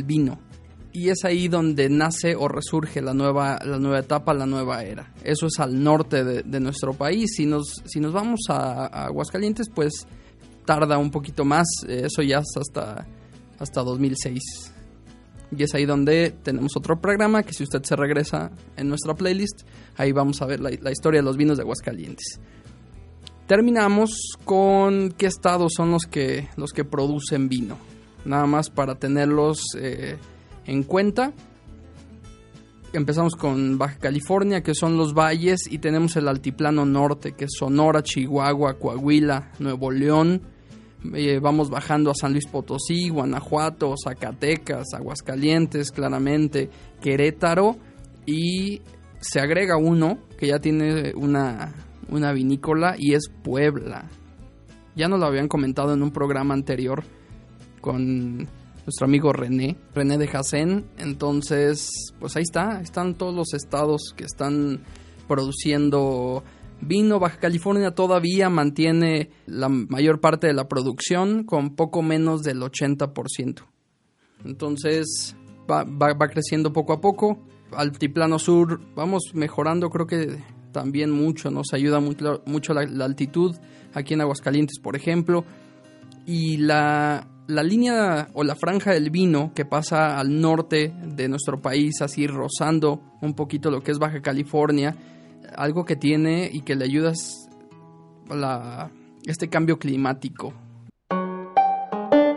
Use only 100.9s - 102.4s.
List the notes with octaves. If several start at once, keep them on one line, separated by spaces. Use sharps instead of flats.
F#3
G5
G#3
D4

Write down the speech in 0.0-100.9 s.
Vino. Y es ahí donde nace o resurge la nueva, la nueva etapa, la nueva era. Eso es al norte de, nuestro país. Si nos, si nos vamos a, a Aguascalientes, pues tarda un poquito más. Eso ya es hasta, hasta 2006. Y es ahí donde tenemos otro programa que si usted se regresa en nuestra playlist, ahí vamos a ver la, historia de los vinos de Aguascalientes. Terminamos con qué estados son los que, los que producen vino. Nada más para tenerlos eh, en cuenta. Empezamos con Baja California, que son los valles, y tenemos el altiplano norte, que es Sonora, Chihuahua, Coahuila, Nuevo León. Eh, vamos bajando a San Luis Potosí, Guanajuato, Zacatecas, Aguascalientes, claramente, Querétaro, y se agrega uno que ya tiene una, una vinícola y es Puebla. Ya nos lo habían comentado en un programa anterior con nuestro amigo René, René de Jacén. Entonces, pues ahí está, están todos los estados que están produciendo vino. Baja California todavía mantiene la mayor parte de la producción con poco menos del 80%. Entonces, va, creciendo poco a poco. Altiplano Sur, vamos mejorando, creo que también mucho, nos ayuda mucho, mucho la, la altitud aquí en Aguascalientes, por ejemplo. Y la, la línea o la franja del vino que pasa al norte de nuestro país, así rozando un poquito lo que es Baja California, algo que tiene y que le ayuda es este cambio climático.